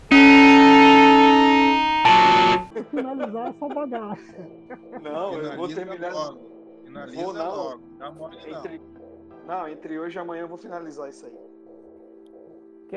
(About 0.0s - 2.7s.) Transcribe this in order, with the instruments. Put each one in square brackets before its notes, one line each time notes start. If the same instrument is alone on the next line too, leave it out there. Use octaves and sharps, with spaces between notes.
[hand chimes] C#4 [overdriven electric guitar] D#4 [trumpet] A4
[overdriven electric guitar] A#2 F#3 [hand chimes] A5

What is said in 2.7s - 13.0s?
tu finalizar essa bagaça. Não, eu vou terminar. Logo. Finaliza vou, não. logo. Dá mole, Entre... não. Não, entre hoje e amanhã eu vou finalizar isso aí. Que